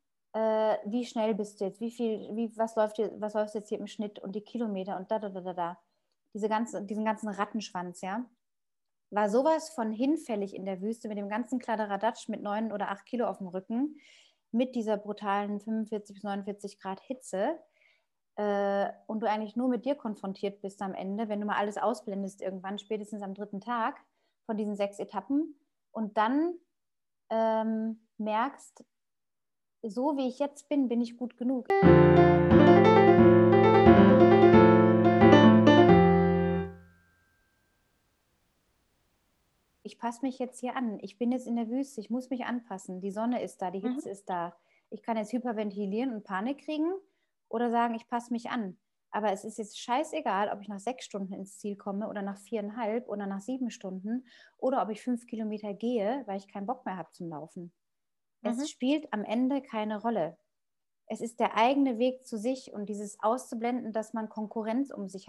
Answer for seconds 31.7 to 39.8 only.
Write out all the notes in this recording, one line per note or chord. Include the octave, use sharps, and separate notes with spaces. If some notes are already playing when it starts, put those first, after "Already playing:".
Already playing: G4
F2 D3 F3
F4
A2 F3 C4
D4
F4
G4
A4
G4
F4
A2
F3
G4
A4
G4
A2 F3 F4
G3
C4
F4
G4
F4
A2 F3 A4
F4
A2 F3 G4
D4
A3
D4
F4
F2 F3 G4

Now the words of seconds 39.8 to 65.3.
Ich passe mich jetzt hier an. Ich bin jetzt in der Wüste, ich muss mich anpassen. Die Sonne ist da, die mhm. Hitze mhm. ist da. Ich kann jetzt hyperventilieren und Panik kriegen oder sagen, ich passe mich an. Aber es ist jetzt scheißegal, ob ich nach sechs Stunden ins Ziel komme oder nach viereinhalb oder nach sieben Stunden oder ob ich fünf Kilometer gehe, weil ich keinen Bock mehr habe zum Laufen. Mhm. Es spielt am Ende keine Rolle. Es ist der eigene Weg zu sich und dieses auszublenden, dass man Konkurrenz um sich